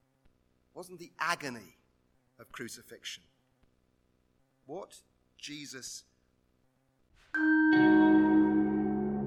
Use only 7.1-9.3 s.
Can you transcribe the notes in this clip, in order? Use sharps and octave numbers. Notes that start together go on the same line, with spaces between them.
D#4 G6
C#2 F#4